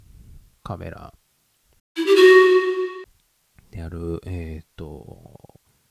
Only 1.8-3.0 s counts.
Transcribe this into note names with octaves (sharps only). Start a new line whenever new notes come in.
E4
G4
F#4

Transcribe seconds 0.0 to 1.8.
カメラ